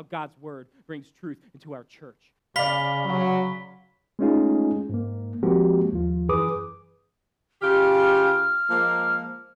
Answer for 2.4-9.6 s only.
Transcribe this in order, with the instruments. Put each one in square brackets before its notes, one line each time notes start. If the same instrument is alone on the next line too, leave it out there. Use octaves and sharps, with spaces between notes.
[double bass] C#3 [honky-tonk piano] D5 F5 [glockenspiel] B5 B6 G7
[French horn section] F#3
[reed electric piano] G#3 A3 C#4 D#4 F4 G#4
G#2 A#3
F3 G#3 A#3 C4 F#4 G4
D#2 F3 F4
F#2 E3 G#4 B4 D6 D#6
[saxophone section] C#3 F4 G4 [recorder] F6
[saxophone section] F3 G#3 A#3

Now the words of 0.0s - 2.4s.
God's Word brings truth into our church,